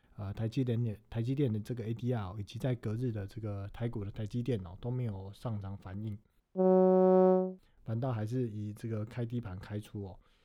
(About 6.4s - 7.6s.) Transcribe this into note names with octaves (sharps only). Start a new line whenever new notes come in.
F#3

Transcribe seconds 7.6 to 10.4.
反倒还是以这个开低盘开出哦，